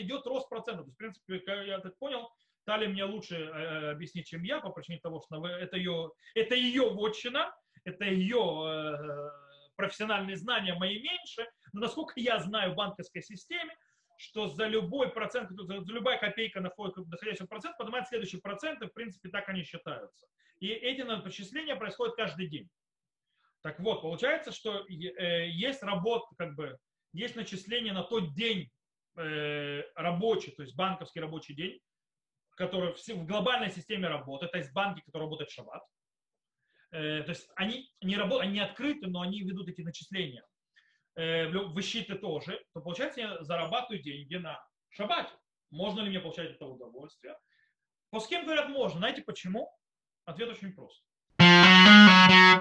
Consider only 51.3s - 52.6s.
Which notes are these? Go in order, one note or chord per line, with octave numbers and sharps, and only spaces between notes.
F3
F#3
G#3
F#3
F#3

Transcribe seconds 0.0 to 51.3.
идет рост процентов. То есть, в принципе, я так понял, Тали мне лучше э, объяснить, чем я, по причине того, что это ее, это ее вотчина, это ее э, профессиональные знания мои меньше, но насколько я знаю в банковской системе, что за любой процент, за любая копейка находящая в процент, поднимает следующий процент, и в принципе так они считаются. И эти начисления происходят каждый день. Так вот, получается, что есть работа, как бы, есть начисление на тот день э, рабочий, то есть банковский рабочий день, который в, в глобальной системе работает, то есть банки, которые работают в шаббат. Э, то есть они не, работают, они не открыты, но они ведут эти начисления. Э, в щиты тоже. То получается, я зарабатываю деньги на шаббате. Можно ли мне получать это удовольствие? По с кем говорят можно. Знаете почему? Ответ очень прост.